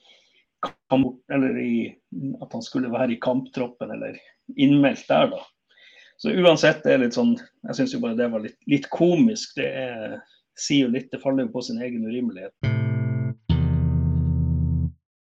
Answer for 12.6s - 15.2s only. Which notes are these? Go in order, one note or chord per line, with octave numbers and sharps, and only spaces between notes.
A2 C3
E2 C3 D#3